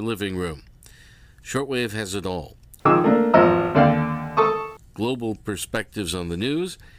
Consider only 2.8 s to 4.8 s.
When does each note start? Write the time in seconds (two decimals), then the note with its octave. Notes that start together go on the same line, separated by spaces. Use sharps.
2.85 D#3 F3 D#4 G#4 D6 E6
3.04 A3 A#3 D4
3.34 G#1 E2 F3 D#5 A#5 E6
3.75 D#2 D3 D5 F5 G5
4.37 A4 A5 C#6 D#6